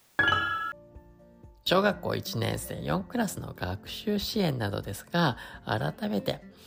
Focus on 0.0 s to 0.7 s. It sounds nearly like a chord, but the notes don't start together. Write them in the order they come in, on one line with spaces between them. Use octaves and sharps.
G#6 F6 F#7 E6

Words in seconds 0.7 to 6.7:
小学校1年生4クラスの学習支援などですが、改めて